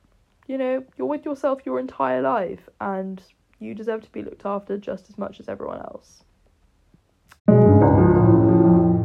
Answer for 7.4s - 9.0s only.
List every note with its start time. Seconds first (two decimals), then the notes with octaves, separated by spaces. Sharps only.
7.48 B2 G#3
7.64 G2 C#3
7.78 C#2 G#2
7.90 G2
7.98 F3
8.14 F#1 A2
8.32 C#3
8.49 F3
8.64 F2